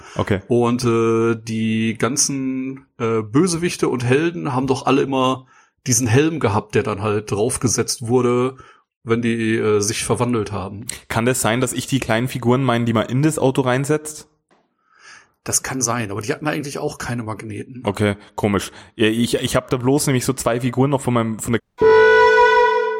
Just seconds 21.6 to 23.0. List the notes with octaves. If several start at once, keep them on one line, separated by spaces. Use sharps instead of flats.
A4 B4